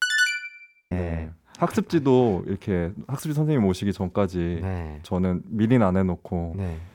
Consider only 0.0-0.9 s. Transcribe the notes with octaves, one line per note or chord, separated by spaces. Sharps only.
F#6
A6
F#6
D7